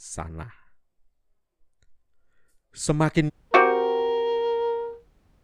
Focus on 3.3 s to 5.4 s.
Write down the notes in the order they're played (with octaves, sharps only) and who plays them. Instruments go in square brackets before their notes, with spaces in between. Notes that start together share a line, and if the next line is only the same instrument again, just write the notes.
[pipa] C4 F#4 G4 [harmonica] A#4